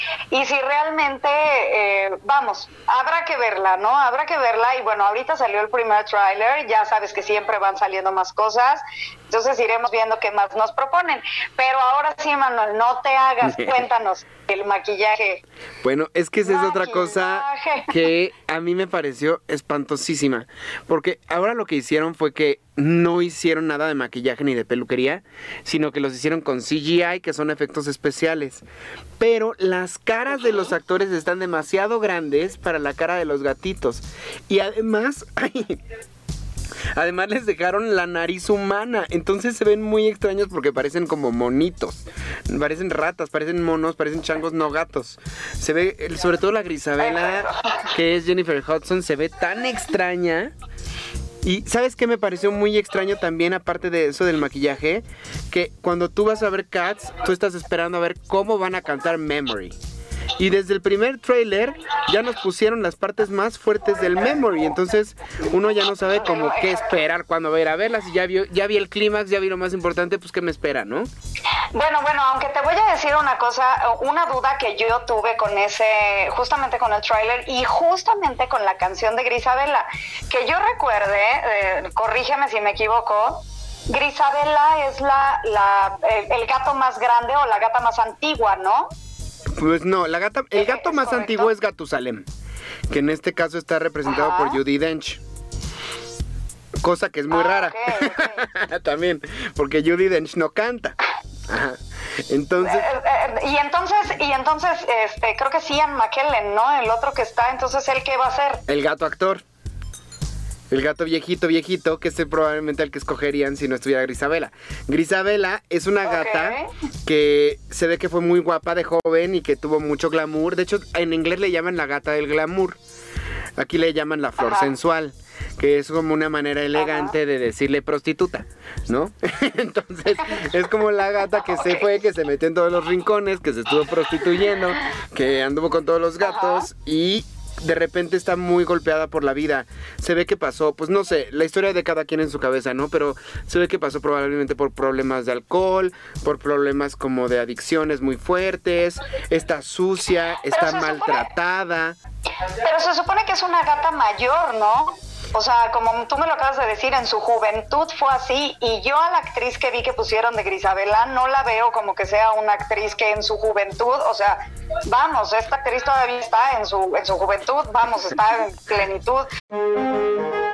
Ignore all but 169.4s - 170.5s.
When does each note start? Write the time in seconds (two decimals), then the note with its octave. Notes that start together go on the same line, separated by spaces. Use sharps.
169.52 G#3
169.75 C4
169.92 G#3
170.17 D#3
170.32 G#4